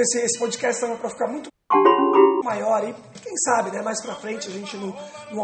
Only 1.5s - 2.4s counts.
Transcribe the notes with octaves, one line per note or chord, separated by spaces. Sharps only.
D4 G4 F#5 A5 C6 C#6
F4 G#4 C#5 B5 C6
C#4
E4 F#4 G4 A#5 B5 D6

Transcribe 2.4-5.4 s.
maior e quem sabe, né? Mais para frente a gente não, não